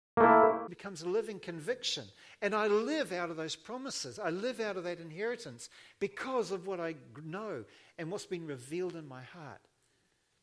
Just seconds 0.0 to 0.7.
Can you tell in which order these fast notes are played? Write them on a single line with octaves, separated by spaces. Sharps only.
A#3 A3 E4